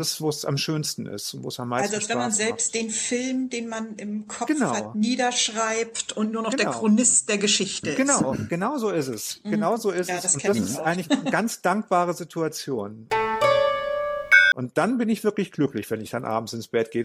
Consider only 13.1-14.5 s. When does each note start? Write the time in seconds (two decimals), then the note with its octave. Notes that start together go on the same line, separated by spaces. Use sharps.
13.11 A3
13.41 C#5 D5
14.32 F#6 G6 C#7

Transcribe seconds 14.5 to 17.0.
Und dann bin ich wirklich glücklich, wenn ich dann abends ins Bett gehe.